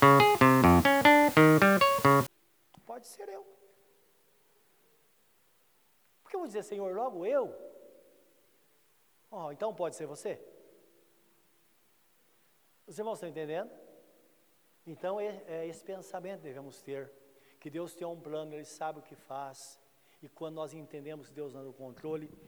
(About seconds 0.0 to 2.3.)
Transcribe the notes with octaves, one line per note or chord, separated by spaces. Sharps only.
C#3
G#4
C3
F2
C#4
D4
D#3
G3
C#5
C#3